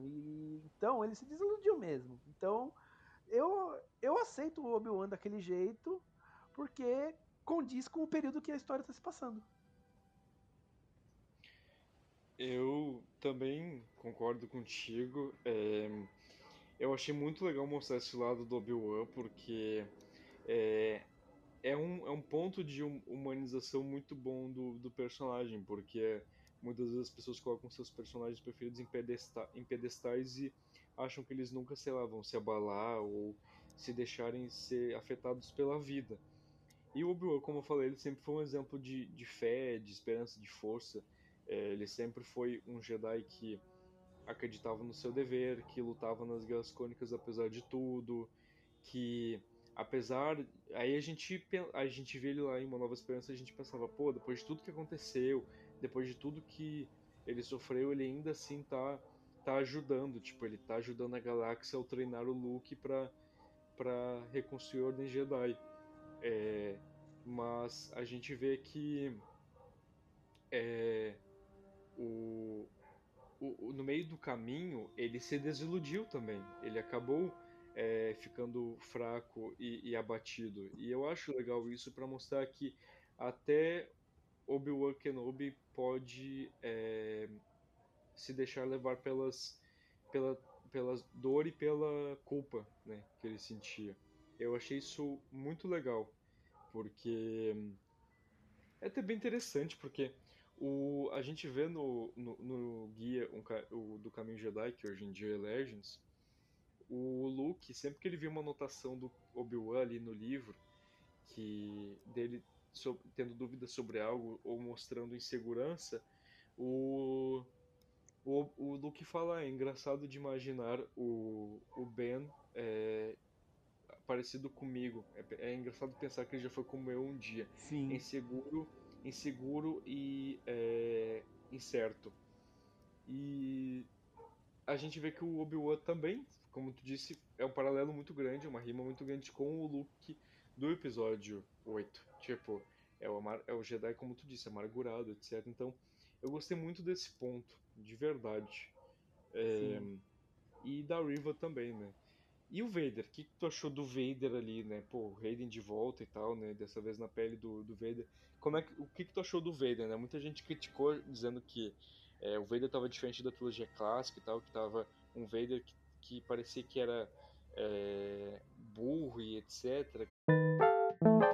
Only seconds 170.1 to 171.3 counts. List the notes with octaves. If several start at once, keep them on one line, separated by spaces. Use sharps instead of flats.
D#3 B4 A6
G4 A4 F5
E3 A3
G#4 C5 D5 G5 A5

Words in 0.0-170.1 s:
E, então ele se desiludiu mesmo. Então eu, eu aceito o Obi-Wan daquele jeito porque condiz com o período que a história está se passando. Eu também concordo contigo. é, eu achei muito legal mostrar esse lado do Obi-Wan, porque é, é, um, é um ponto de hum- humanização muito bom do, do personagem, porque muitas vezes as pessoas colocam seus personagens preferidos em, pedesta, em pedestais e acham que eles nunca, sei lá, vão se abalar ou se deixarem ser afetados pela vida. E o Obi-Wan, como eu falei, ele sempre foi um exemplo de, de fé, de esperança, de força. É, ele sempre foi um Jedi que acreditava no seu dever, que lutava nas guerras cônicas apesar de tudo, que apesar aí a gente a gente vê ele lá em uma nova esperança a gente pensava pô depois de tudo que aconteceu depois de tudo que ele sofreu ele ainda assim tá tá ajudando tipo ele tá ajudando a galáxia ao treinar o Luke para para reconstruir a Ordem Jedi é, mas a gente vê que é, o, o, no meio do caminho, ele se desiludiu também. Ele acabou é, ficando fraco e, e, abatido. E eu acho legal isso para mostrar que até Obi-Wan Kenobi pode é, se deixar levar pelas, pela, pela dor e pela culpa né, que ele sentia. Eu achei isso muito legal, porque é até bem interessante, porque o, a gente vê no, no, no guia um, o, do Caminho Jedi, que hoje em dia é Legends, o Luke, sempre que ele vê uma anotação do Obi-Wan ali no livro, que dele so, tendo dúvidas sobre algo ou mostrando insegurança, o, o, o Luke fala, é engraçado de imaginar o, o Ben é, parecido comigo. É, é, engraçado pensar que ele já foi como eu um dia. Sim. Inseguro, inseguro e é, incerto. E a gente vê que o Obi-Wan também, como tu disse, é um paralelo muito grande, uma rima muito grande com o Luke do episódio 8. Tipo, é o, é o Jedi, como tu disse, amargurado, etc. Então, eu gostei muito desse ponto, de verdade. É, e da Riva também, né? E o Vader, o que, que, tu achou do Vader ali, né? Pô, o Hayden de volta e tal, né? Dessa vez na pele do, do Vader. Como é que, o que, que tu achou do Vader, né? Muita gente criticou dizendo que é, o Vader tava diferente da trilogia clássica e tal, que tava um Vader que, que parecia que era é, burro e etc.